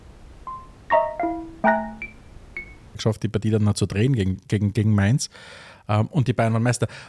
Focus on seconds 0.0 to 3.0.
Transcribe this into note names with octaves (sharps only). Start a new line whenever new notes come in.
C6
D#5 E5 A#5 C#6 A#6
E4 F5
A3 G5 G#5 A#5 F#6 A#6
D7
C#7